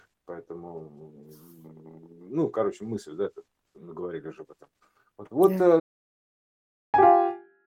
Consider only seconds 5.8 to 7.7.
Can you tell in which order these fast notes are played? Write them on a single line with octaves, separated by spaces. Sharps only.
G#5 G4 F4